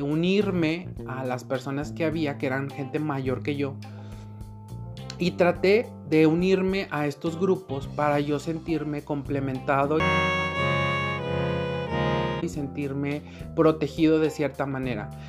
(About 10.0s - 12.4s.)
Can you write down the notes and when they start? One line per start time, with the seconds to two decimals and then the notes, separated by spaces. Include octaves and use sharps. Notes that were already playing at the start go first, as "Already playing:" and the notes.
Already playing: F2 D#3 F#3 C#5
10.54 F#2 C#3 F3 G#3 C#5
11.20 F2 C#3 F3 G#3 B4
11.88 D#2 C#3 F3 G#3 A#4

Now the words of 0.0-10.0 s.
unirme a las personas que había, que eran gente mayor que yo, y traté de unirme a estos grupos para yo sentirme complementado